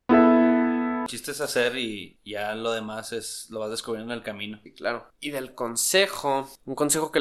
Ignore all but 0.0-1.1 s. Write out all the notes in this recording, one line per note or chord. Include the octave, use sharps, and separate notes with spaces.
B3 E4 A4 E5